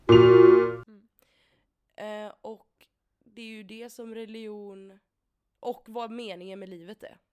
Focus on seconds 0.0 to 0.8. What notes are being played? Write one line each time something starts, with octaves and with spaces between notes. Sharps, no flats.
A#2 F#4 F7